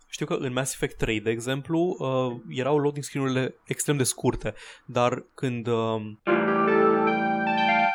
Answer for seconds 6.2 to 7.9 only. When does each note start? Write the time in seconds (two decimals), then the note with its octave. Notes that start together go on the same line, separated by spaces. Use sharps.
6.27 A2 E3 G3 F4
6.47 G4
6.67 A4
7.07 G5
7.46 A5
7.57 G5
7.68 F5
7.79 G5